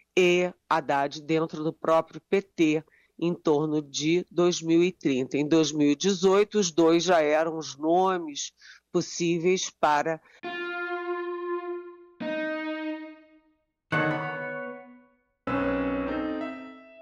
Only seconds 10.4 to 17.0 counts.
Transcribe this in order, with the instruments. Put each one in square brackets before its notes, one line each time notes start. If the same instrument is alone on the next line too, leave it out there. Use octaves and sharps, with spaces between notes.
[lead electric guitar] F4
D#4
[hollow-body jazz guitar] D3 D#3 [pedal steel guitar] A4 C#5 F#5
[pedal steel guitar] B3 C#5 [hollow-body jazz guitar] B5
[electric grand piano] B1 F#2 C4 C#4 B4 E6
C4 D#4 A4
E5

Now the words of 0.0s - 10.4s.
e Haddad dentro do próprio PT em torno de 2030. Em 2018, os dois já eram os nomes possíveis para